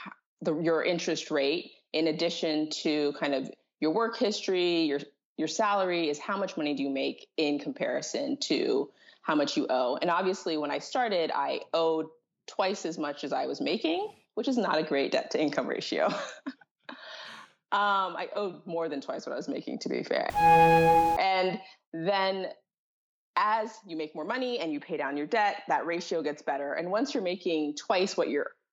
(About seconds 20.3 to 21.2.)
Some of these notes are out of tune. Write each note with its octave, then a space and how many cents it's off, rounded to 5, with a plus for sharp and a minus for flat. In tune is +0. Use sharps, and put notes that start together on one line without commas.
E3 -5 G#5 +0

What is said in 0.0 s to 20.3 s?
the, your interest rate, in addition to kind of your work history, your your salary, is how much money do you make in comparison to how much you owe. And obviously, when I started, I owed twice as much as I was making, which is not a great debt to income ratio. um, I owed more than twice what I was making, to be fair.